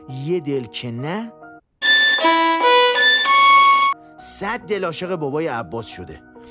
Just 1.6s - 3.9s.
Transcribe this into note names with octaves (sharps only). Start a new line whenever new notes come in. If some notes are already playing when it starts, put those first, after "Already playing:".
A6
E4
B4
A6
C#6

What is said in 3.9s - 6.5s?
صد دل عاشق بابای عباس شده.